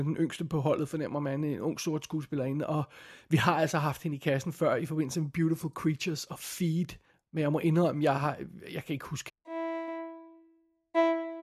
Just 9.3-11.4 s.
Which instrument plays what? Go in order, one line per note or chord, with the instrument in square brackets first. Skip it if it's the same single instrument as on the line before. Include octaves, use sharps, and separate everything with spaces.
[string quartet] E4
E4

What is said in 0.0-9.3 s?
den yngste på holdet, fornemmer man. En ung sort skuespillerinde. Og vi har altså haft hende i kassen før i forbindelse med Beautiful Creatures og Feed. Men jeg må indrømme, jeg, har, jeg kan ikke huske